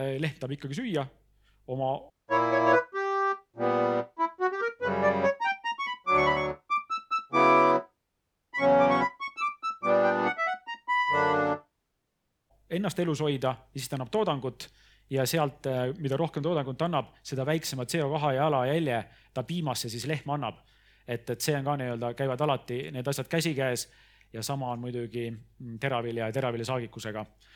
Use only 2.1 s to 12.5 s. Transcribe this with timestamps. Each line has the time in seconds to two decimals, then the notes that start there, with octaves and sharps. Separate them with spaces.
2.30 A#2 A#3 E4 C#5
2.52 C#5
2.66 C#5
2.72 B4
2.94 G4
3.56 A#2 G3 B3
4.19 E4
4.40 F#4
4.52 G4
4.61 A#4
4.81 F#2 C#3 G3 B4
5.02 D5
5.23 C#5
5.41 A#5
5.45 G5
5.65 A#5
5.79 C#6
5.87 B5
6.07 D2 D3 F#3 D6
6.17 C#6
6.26 B5
6.36 C#6
6.70 D6
6.90 E6
7.12 E6
7.32 C#3 F#3 B3 E4 D6
8.54 B5
8.58 E2 C#3 F#3 C#4 C#6
8.80 D6
8.90 C#6
9.00 B5
9.21 C#6
9.37 E6
9.41 D6
9.63 E6
9.83 A#2 G3 B3 D4 D6
10.04 G5
10.25 F#5
10.38 E5
10.47 F#5
10.67 A#5
10.88 B5
11.09 F#2 D3 A#3 D4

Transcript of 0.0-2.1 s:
lehm tahab ikkagi süüa, oma